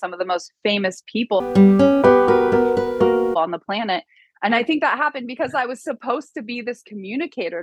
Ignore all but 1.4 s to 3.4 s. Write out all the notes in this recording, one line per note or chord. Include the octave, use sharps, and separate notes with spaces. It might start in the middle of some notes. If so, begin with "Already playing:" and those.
Already playing: B3 G4 B4
G3
C#4
B3 G4 B4
F#4 A#4 B4
B3 F#4 A#4
B4
A#3 F#4 A#4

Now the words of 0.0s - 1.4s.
some of the most famous people